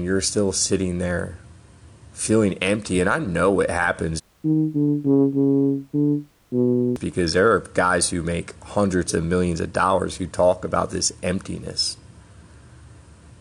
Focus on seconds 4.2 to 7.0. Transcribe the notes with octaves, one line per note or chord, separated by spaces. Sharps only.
D#3
D3
C#3
C#3
D3
B2